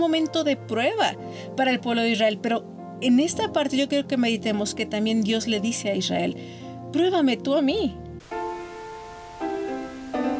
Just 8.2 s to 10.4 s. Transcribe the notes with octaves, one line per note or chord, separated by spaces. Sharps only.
F4 A4
E4 G4
C4
B3 D4
C4